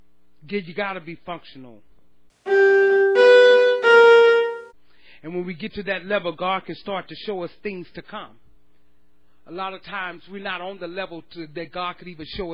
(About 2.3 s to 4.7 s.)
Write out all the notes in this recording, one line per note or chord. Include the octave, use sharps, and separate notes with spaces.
G4
B4
A#4